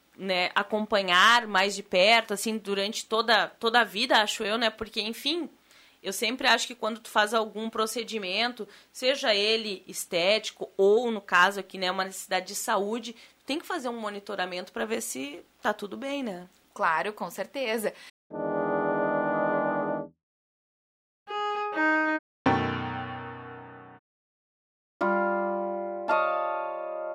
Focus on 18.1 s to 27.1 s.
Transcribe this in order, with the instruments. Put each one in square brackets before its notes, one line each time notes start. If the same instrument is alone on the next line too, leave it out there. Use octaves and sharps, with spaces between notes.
[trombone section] E2 D#3 G#3 D4
[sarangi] G#4
D#4
[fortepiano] F#2 B2 D#3 A3 G5
[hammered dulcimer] G3 F4
C#5 D#5 F5 A5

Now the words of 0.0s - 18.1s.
né, acompanhar mais de perto, assim, durante toda, toda a vida, acho eu, né? Porque, enfim, eu sempre acho que quando tu faz algum procedimento, seja ele estético ou, no caso aqui, né, uma necessidade de saúde, tem que fazer um monitoramento para ver se tá tudo bem, né? Claro, com certeza.